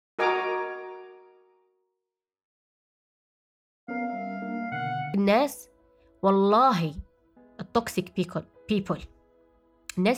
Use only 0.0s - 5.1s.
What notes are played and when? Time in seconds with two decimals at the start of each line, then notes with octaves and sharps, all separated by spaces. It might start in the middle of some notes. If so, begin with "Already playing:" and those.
0.19 F#4 A#4 D#5 G#5 A#5 D6
3.88 B3 C#4 A#4 F5
4.10 G3 E5
4.42 A#3 D4 A#4
4.72 B2 D3 F#5